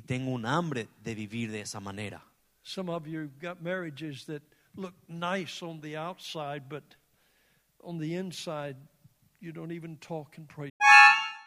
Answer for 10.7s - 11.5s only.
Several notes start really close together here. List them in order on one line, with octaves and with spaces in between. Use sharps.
G#5 C#6 A5 E6 F6